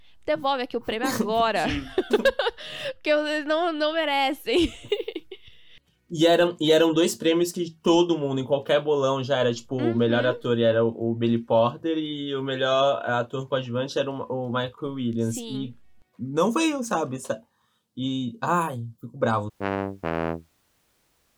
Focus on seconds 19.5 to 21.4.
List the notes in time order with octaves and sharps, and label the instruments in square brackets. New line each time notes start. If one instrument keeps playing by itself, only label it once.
[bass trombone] G2
E2